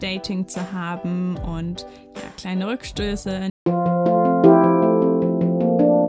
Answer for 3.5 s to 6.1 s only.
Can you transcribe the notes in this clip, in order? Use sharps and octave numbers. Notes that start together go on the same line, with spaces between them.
F3 F4
F3
A3 F4
C4
F3 E4 G4
F3
A3
C4
F3
F3
A#3
D4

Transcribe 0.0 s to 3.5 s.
Dating zu haben und ja kleine Rückstöße